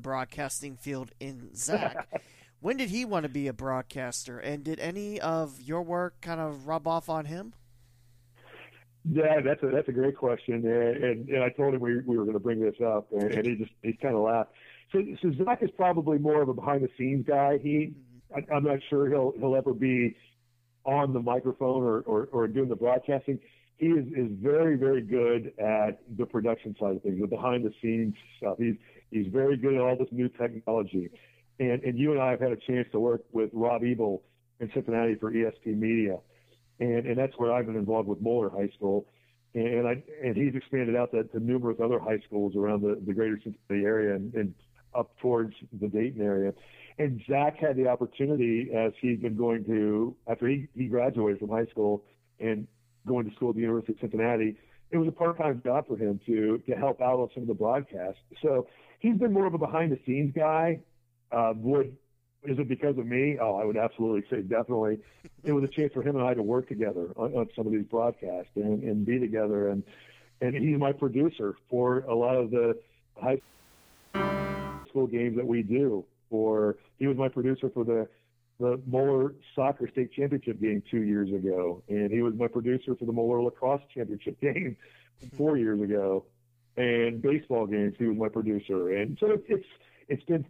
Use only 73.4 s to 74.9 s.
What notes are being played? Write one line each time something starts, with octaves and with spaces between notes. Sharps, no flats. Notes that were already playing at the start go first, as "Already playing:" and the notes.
C#2 D3 G3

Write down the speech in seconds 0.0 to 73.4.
broadcasting field in Zach. when did he want to be a broadcaster? And did any of your work kind of rub off on him? Yeah, that's a that's a great question, and and, and I told him we we were going to bring this up, and, and he just he kind of laughed. So so Zach is probably more of a behind the scenes guy. He mm-hmm. I, I'm not sure he'll he'll ever be on the microphone or, or, or doing the broadcasting. He is, is very, very good at the production side of things, the behind the scenes stuff. He's he's very good at all this new technology. And and you and I have had a chance to work with Rob Ebel in Cincinnati for ESP Media and and that's where I've been involved with Moeller High School, and I and he's expanded out to, to numerous other high schools around the, the greater Cincinnati area and, and up towards the Dayton area. And Zach had the opportunity as he's been going to after he, he graduated from high school and going to school at the University of Cincinnati. It was a part-time job for him to to help out on some of the broadcasts. So he's been more of a behind-the-scenes guy. Uh, would is it because of me? Oh, I would absolutely say definitely. It was a chance for him and I to work together on, on some of these broadcasts and, and be together. And and he's my producer for a lot of the high